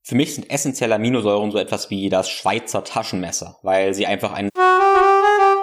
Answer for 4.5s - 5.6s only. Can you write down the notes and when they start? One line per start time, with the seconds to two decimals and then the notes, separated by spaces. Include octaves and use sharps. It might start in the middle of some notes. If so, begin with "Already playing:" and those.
4.57 F#4
4.79 G4
4.94 F#4
5.00 G4
5.22 G#4
5.38 G4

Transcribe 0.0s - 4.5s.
Für mich sind essentielle Aminosäuren so etwas wie das Schweizer Taschenmesser, weil sie einfach ein